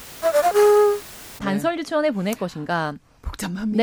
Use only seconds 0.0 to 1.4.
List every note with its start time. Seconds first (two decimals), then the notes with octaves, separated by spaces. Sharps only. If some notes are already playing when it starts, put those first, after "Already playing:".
0.23 E5
0.33 D5
0.43 F5
0.53 G#4